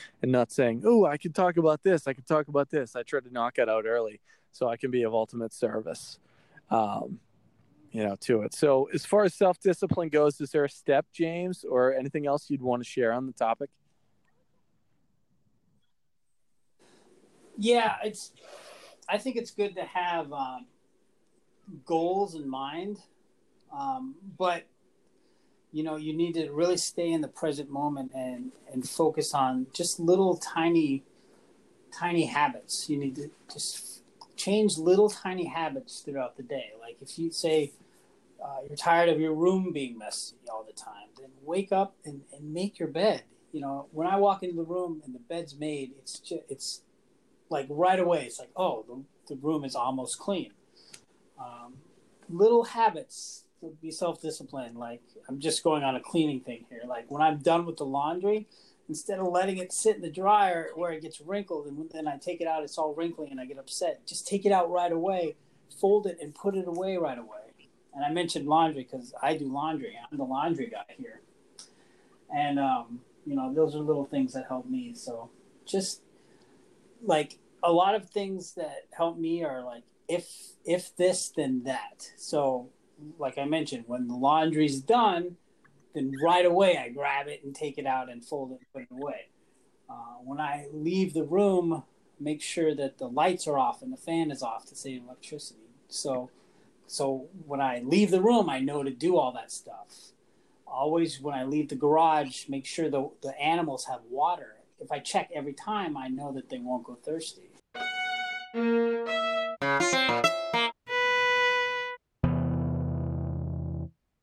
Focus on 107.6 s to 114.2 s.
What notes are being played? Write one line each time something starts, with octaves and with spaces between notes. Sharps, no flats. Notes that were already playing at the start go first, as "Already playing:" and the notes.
F#5
A#3
E5
C#3
F4
C4
A#2
E5
A#3
B4
E2 C3 E3 B3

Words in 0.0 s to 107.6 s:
and not saying, oh, I can talk about this. I can talk about this. I try to knock it out early so I can be of ultimate service. Um, you know, to it. So, as far as self discipline goes, is there a step, James, or anything else you'd want to share on the topic? Yeah, it's. I think it's good to have um, goals in mind, um, but you know you need to really stay in the present moment and and focus on just little tiny tiny habits. You need to just change little tiny habits throughout the day. Like if you say uh, you're tired of your room being messy all the time then wake up and, and make your bed. You know when i walk into the room and the bed's made it's just, it's like right away it's like oh the, the room is almost clean. Um, little habits to be self-disciplined like i'm just going on a cleaning thing here. Like when i'm done with the laundry instead of letting it sit in the dryer where it gets wrinkled and then i take it out it's all wrinkly and i get upset just take it out right away fold it and put it away right away. And i mentioned laundry because i do laundry. I'm the laundry guy here. And um, you know those are little things that help me. So just like a lot of things that help me are like if if this then that so like I mentioned, when the laundry's done, then right away I grab it and take it out and fold it and put it away. Uh, when I leave the room, make sure that the lights are off and the fan is off to save electricity. So, so when I leave the room, I know to do all that stuff. Always, when I leave the garage, make sure the the animals have water. If I check every time, I know that they won't go thirsty.